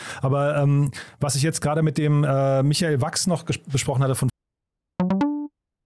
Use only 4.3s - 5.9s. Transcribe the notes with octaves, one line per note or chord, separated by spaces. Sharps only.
F#3
G3
D4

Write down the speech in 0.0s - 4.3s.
Aber ähm, was ich jetzt gerade mit dem äh, Michael Wachs noch besprochen hatte von